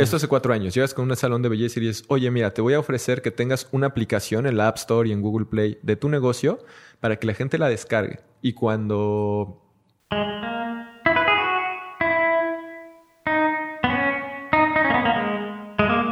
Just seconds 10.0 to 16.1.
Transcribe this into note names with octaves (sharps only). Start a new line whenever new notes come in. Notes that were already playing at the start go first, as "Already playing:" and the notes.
G#3
A#3
E4
B4
G#4
F#4
E4
D#4
B3
C#4
D#4
D#4
C#4
A#3
B3
A#3
G#3
G#3
A#3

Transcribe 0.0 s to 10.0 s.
Esto hace cuatro años. Llegas con un salón de belleza y dices, oye, mira, te voy a ofrecer que tengas una aplicación en la App Store y en Google Play de tu negocio para que la gente la descargue. Y cuando